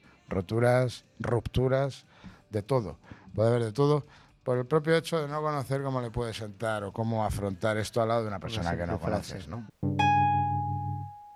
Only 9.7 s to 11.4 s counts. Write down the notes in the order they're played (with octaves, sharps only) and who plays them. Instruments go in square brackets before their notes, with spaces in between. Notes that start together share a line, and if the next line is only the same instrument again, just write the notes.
[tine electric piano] G2 C#3
[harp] G#5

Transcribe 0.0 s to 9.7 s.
roturas, rupturas, de todo. Puede haber de todo por el propio hecho de no conocer cómo le puede sentar o cómo afrontar esto al lado de una persona que no frase. conoces, ¿no?